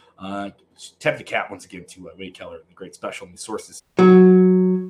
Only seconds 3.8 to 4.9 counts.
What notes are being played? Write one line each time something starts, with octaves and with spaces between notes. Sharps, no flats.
F#3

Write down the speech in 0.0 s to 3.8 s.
Uh, tap the cat once again to uh, Wade Keller, the great special and the sources